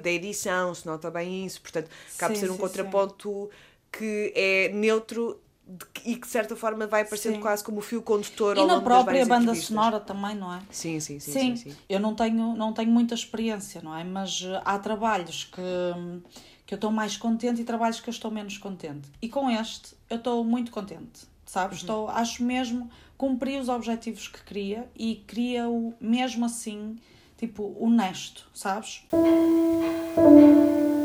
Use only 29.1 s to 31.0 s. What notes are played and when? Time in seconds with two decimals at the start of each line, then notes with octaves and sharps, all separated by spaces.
29.13 E4
30.17 E4
30.25 D4